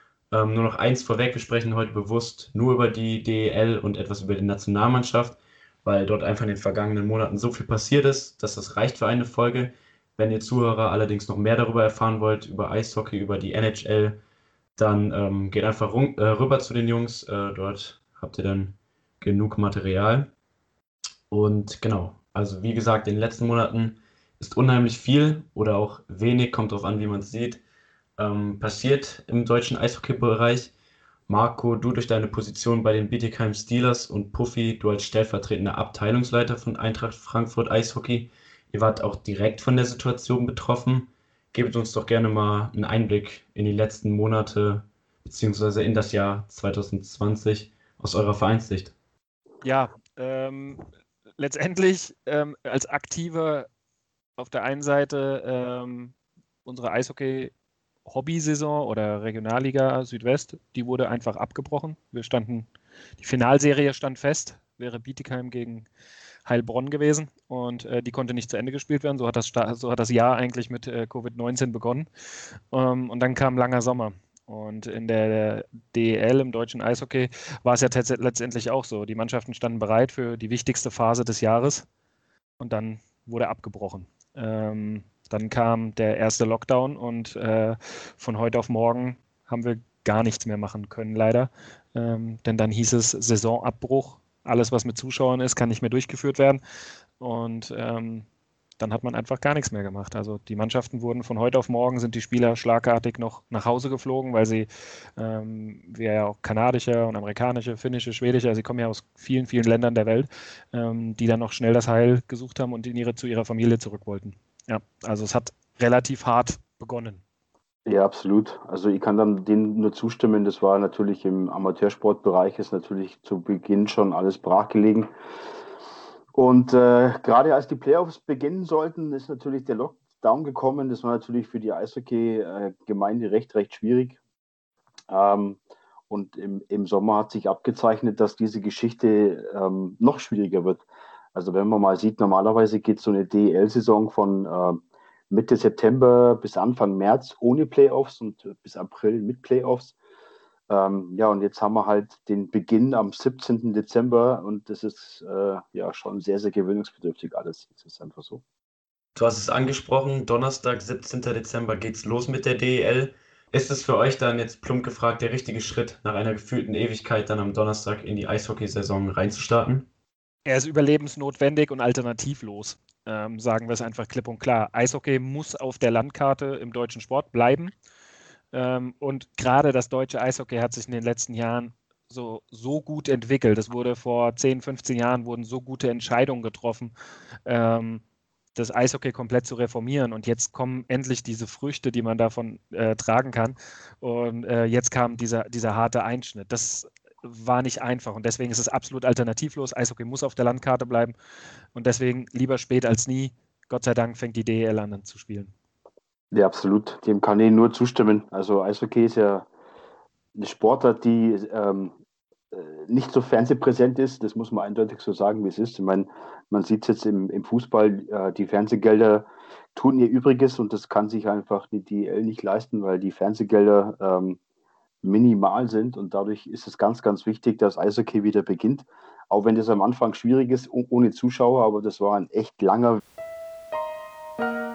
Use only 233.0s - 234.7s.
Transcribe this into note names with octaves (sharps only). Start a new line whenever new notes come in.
E5
D#5 A#5 C6
A#3 A#4 D#5 F#5 F6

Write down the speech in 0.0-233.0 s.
Ähm, nur noch eins vorweg, wir sprechen heute bewusst nur über die DEL und etwas über die Nationalmannschaft, weil dort einfach in den vergangenen Monaten so viel passiert ist, dass das reicht für eine Folge. Wenn ihr Zuhörer allerdings noch mehr darüber erfahren wollt, über Eishockey, über die NHL, dann ähm, geht einfach äh, rüber zu den Jungs. Äh, dort habt ihr dann genug Material. Und genau, also wie gesagt, in den letzten Monaten ist unheimlich viel oder auch wenig, kommt darauf an, wie man es sieht, ähm, passiert im deutschen Eishockey-Bereich. Marco, du durch deine Position bei den Bietigheim Steelers und Puffy, du als stellvertretender Abteilungsleiter von Eintracht Frankfurt Eishockey. Ihr wart auch direkt von der Situation betroffen. Gebt uns doch gerne mal einen Einblick in die letzten Monate beziehungsweise in das Jahr 2020 aus eurer Vereinssicht. Ja, ähm, letztendlich ähm, als Aktiver auf der einen Seite ähm, unsere Eishockey-Hobby-Saison oder Regionalliga Südwest, die wurde einfach abgebrochen. Wir standen, die Finalserie stand fest, wäre Bietigheim gegen Heilbronn gewesen und äh, die konnte nicht zu Ende gespielt werden. So hat das, so hat das Jahr eigentlich mit äh, Covid-19 begonnen. Ähm, und dann kam langer Sommer. Und in der DEL im deutschen Eishockey war es ja letztendlich auch so. Die Mannschaften standen bereit für die wichtigste Phase des Jahres und dann wurde abgebrochen. Ähm, dann kam der erste Lockdown und äh, von heute auf morgen haben wir gar nichts mehr machen können, leider. Ähm, denn dann hieß es Saisonabbruch. Alles, was mit Zuschauern ist, kann nicht mehr durchgeführt werden. Und ähm, dann hat man einfach gar nichts mehr gemacht. Also die Mannschaften wurden von heute auf morgen, sind die Spieler schlagartig noch nach Hause geflogen, weil sie, ähm, wir ja auch kanadische und amerikanische, finnische, schwedische, also sie kommen ja aus vielen, vielen Ländern der Welt, ähm, die dann noch schnell das Heil gesucht haben und in ihre, zu ihrer Familie zurück wollten. Ja, also es hat relativ hart begonnen. Ja, absolut. Also ich kann dann denen nur zustimmen. Das war natürlich im Amateursportbereich ist natürlich zu Beginn schon alles brachgelegen. Und äh, gerade als die Playoffs beginnen sollten, ist natürlich der Lockdown gekommen. Das war natürlich für die Eishockey-Gemeinde recht, recht schwierig. Ähm, und im, im Sommer hat sich abgezeichnet, dass diese Geschichte ähm, noch schwieriger wird. Also wenn man mal sieht, normalerweise geht so eine DEL-Saison von äh, Mitte September bis Anfang März ohne Playoffs und bis April mit Playoffs. Ähm, ja, und jetzt haben wir halt den Beginn am 17. Dezember und das ist äh, ja schon sehr, sehr gewöhnungsbedürftig alles. Das ist einfach so. Du hast es angesprochen, Donnerstag, 17. Dezember geht's los mit der DEL. Ist es für euch dann jetzt plump gefragt der richtige Schritt, nach einer gefühlten Ewigkeit dann am Donnerstag in die Eishockeysaison reinzustarten? Er ist überlebensnotwendig und alternativlos, ähm, sagen wir es einfach klipp und klar. Eishockey muss auf der Landkarte im deutschen Sport bleiben. Ähm, und gerade das deutsche Eishockey hat sich in den letzten Jahren so, so gut entwickelt. Es wurde vor 10, 15 Jahren wurden so gute Entscheidungen getroffen, ähm, das Eishockey komplett zu reformieren. Und jetzt kommen endlich diese Früchte, die man davon äh, tragen kann. Und äh, jetzt kam dieser, dieser harte Einschnitt. Das war nicht einfach und deswegen ist es absolut alternativlos. Eishockey muss auf der Landkarte bleiben und deswegen lieber spät als nie. Gott sei Dank fängt die DEL an zu spielen. Ja, absolut. Dem kann ich nur zustimmen. Also Eishockey ist ja eine Sportart, die ähm, äh, nicht so fernsehpräsent ist. Das muss man eindeutig so sagen, wie es ist. Ich meine, man sieht es jetzt im, im Fußball, äh, die Fernsehgelder tun ihr Übriges und das kann sich einfach die DL nicht leisten, weil die Fernsehgelder ähm, minimal sind und dadurch ist es ganz, ganz wichtig, dass Eishockey wieder beginnt. Auch wenn das am Anfang schwierig ist, ohne Zuschauer, aber das war ein echt langer